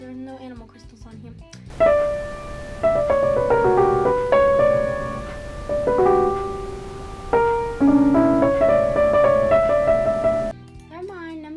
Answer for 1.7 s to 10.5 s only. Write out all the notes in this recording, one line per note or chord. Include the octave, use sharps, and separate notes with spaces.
E5
D5
E5
D5
C#5
D5
B4
A#4
F#4
G4
B4
C#5
D5
D5
B4
F#4
G4
A#4
C#4
D4
E4
C#5
E5
D5
D5
D5
C#5
E5
D5
E5
E5
E5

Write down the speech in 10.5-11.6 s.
Never mind. Never